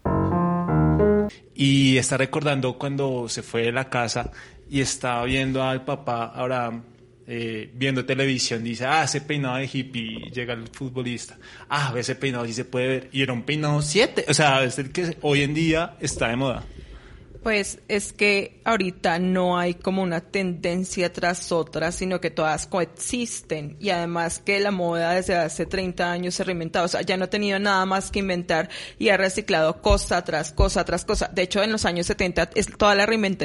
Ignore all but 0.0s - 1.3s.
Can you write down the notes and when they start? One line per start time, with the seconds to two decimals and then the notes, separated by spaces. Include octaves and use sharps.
0.05 F#1
0.31 F3
0.68 D#2
0.99 G#3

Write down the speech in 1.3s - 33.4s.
y está recordando cuando se fue de la casa y está viendo al papá Abraham eh, viendo televisión, dice, ah, ese peinado de hippie, llega el futbolista, ah, ese peinado sí se puede ver, y era un peinado 7, o sea, es el que hoy en día está de moda. Pues es que ahorita no hay como una tendencia tras otra, sino que todas coexisten. Y además que la moda desde hace 30 años se ha reinventado. O sea, ya no ha tenido nada más que inventar y ha reciclado cosa tras cosa tras cosa. De hecho, en los años 70 es toda la,